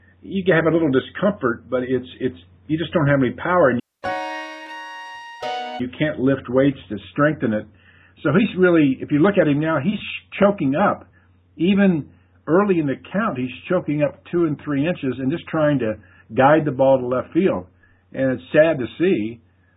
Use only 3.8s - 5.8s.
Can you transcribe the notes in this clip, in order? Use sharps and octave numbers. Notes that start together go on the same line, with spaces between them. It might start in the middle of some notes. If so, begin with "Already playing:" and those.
D#4 C#5 F#5 A#5
A#5
A#3 B3 D#4 F#5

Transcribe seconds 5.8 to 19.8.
you can't lift weights to strengthen it so he's really, if you look at him now, he's choking up. Even early in the count, he's choking up two and three inches and just trying to guide the ball to left field. And it's sad to see,